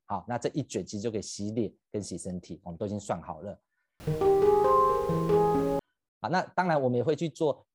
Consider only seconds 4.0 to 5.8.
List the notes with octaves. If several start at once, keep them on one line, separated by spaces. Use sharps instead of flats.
D#3
G4
G#4
C5
A#4
E3
G#4
C#4